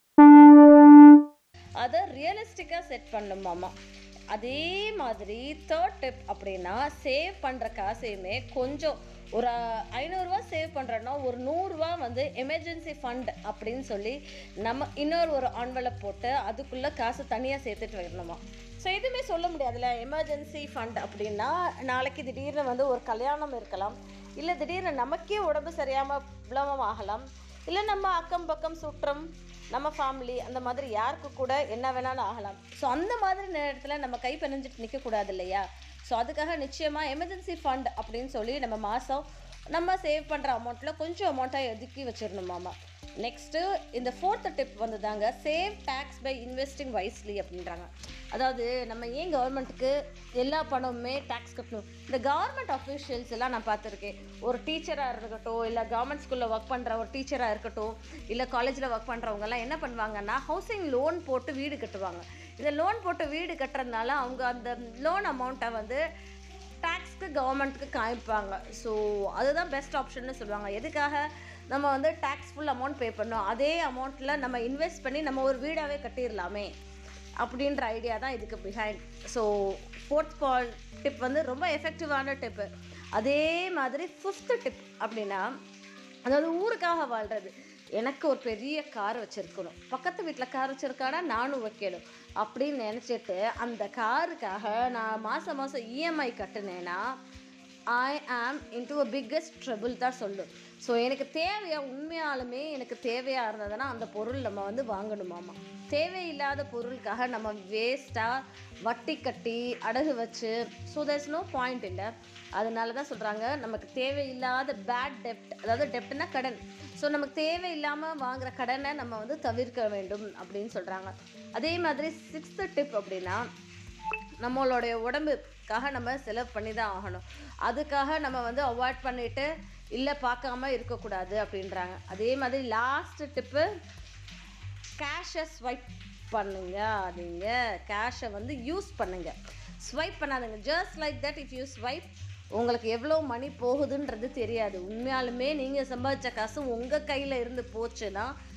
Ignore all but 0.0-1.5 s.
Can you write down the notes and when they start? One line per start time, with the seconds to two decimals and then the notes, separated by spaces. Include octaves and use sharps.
0.18 D4